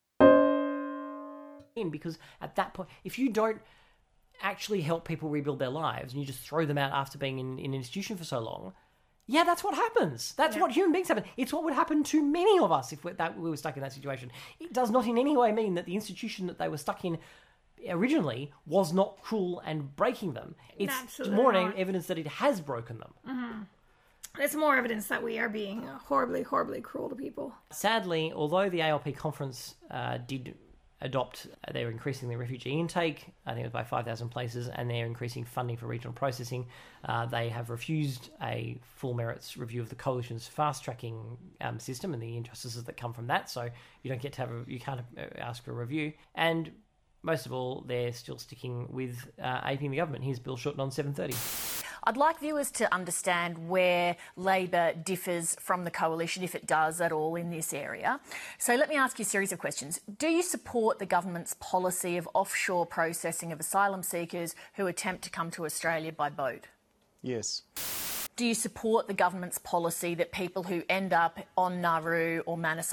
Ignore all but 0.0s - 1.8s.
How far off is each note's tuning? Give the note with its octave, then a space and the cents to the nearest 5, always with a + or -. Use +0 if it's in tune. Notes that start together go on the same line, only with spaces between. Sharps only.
D4 -45 C5 +0 D#5 +0